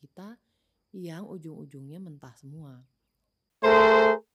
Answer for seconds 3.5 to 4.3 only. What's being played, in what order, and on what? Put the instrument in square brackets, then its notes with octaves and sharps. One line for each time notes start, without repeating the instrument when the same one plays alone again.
[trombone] A3 [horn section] G#4 A#4 C5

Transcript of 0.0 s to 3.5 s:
kita yang ujung-ujungnya mentah semua.